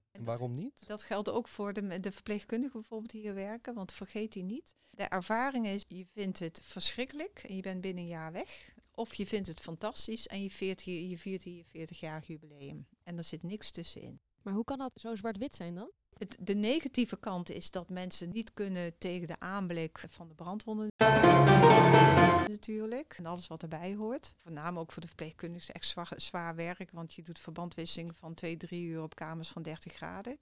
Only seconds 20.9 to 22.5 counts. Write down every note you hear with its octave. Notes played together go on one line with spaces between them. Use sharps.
C#2 A3 A4
C#3
F3 F4
C#2
F3 G3 G4
F3 A#4
A3 A4
C#3
E3 A3 A4
F2
F3 F4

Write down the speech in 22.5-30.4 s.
natuurlijk. En alles wat erbij hoort. Voornamelijk ook voor de verpleegkundigen echt zwaar, zwaar werk. Want je doet verbandwisseling van 2, 3 uur op kamers van 30 graden.